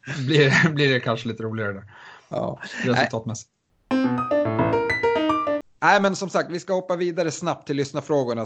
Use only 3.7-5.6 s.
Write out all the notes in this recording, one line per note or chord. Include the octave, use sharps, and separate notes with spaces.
C4
B2
D#6
D4
A2
A1
A#4
B6
A#4
D#4
D6
D4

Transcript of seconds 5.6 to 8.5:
Nej, men som sagt, vi ska hoppa vidare snabbt till lyssnarfrågorna.